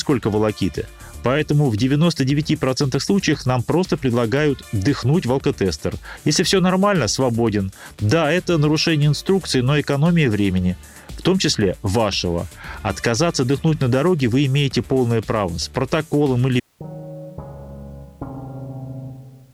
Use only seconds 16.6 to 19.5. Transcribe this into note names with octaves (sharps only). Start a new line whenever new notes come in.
D#3 F#3
C#2 E3 F#3 G#3
D#1 D2 C3 C#4